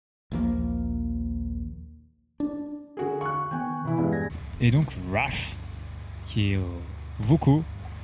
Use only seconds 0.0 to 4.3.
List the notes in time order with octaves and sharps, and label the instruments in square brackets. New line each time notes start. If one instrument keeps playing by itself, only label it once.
[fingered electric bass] A#1 D#2 F3 A#3
D4
[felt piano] D3 F#4 G#4
[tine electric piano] F5 [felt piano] C#6 F#6
[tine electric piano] D#3 B3 C#6 [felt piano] G5 G#5
[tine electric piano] B2 [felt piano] E3 E4
[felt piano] E2 G2 G#3 [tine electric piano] B4 F5
[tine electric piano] G#5 G#6 A#6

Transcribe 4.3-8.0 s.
Et donc Raph qui est au vocaux.